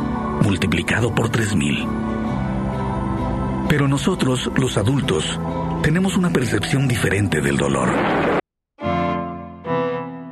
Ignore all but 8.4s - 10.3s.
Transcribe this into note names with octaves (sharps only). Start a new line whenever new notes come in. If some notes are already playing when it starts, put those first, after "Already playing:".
F2 D3 A3 D4 F4
C3 E3 B3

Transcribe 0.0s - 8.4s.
multiplicado por 3.000. Pero nosotros, los adultos, tenemos una percepción diferente del dolor.